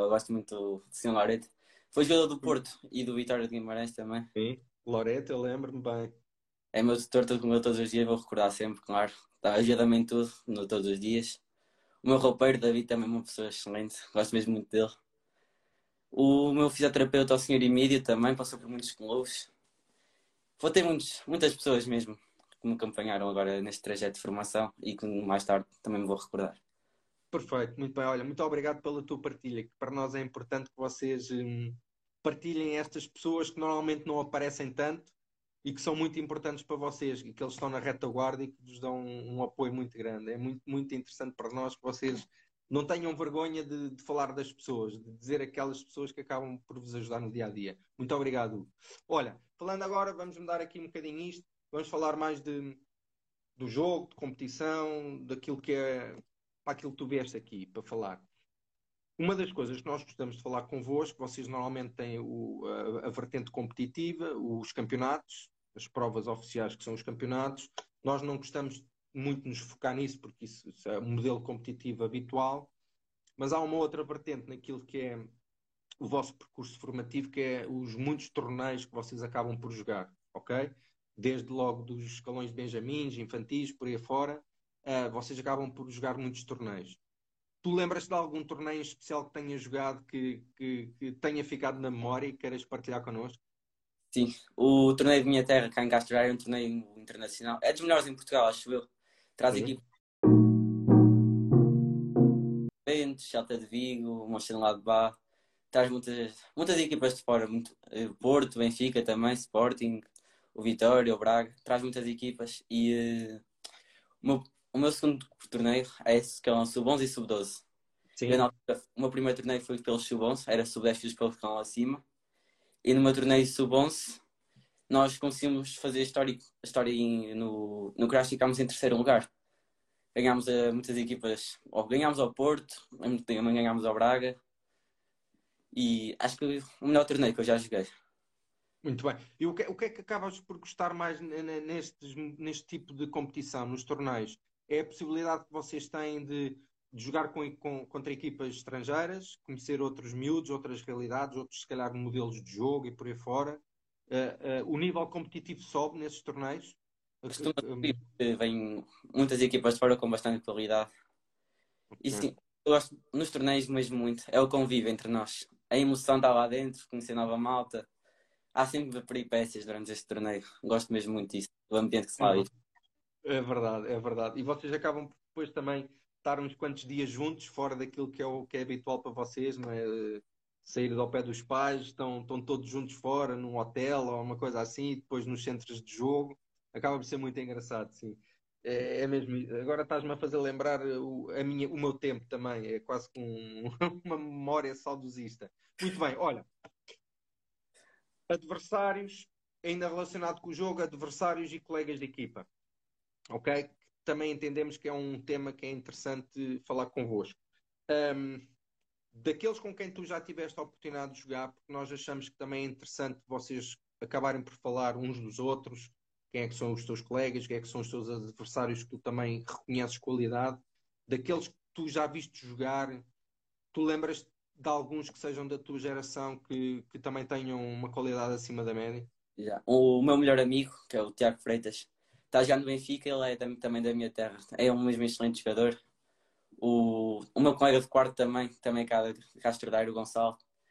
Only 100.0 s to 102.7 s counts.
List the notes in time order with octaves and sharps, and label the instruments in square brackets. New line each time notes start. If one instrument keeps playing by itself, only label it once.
[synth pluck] A#2 F#3 A3 D#4 F#4
A#2 F#3 A3 D#4 F#4
C3 D#3 A#3 F4
C3 D#3 A#3 F4